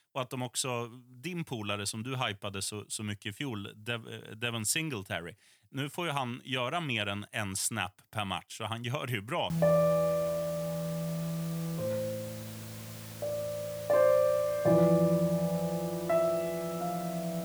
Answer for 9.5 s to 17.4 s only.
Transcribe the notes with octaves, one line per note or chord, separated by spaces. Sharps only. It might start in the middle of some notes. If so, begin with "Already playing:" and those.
Already playing: E2 E3
D5
A2 E3 C5
D5
D5
C5
F2 E3 D5
E5
F5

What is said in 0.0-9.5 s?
Och att de också, din polare som du hypade så, så mycket i fjol, Dev, eh, Devon Singletary. Nu får ju han göra mer än en snap per match och han gör det ju bra.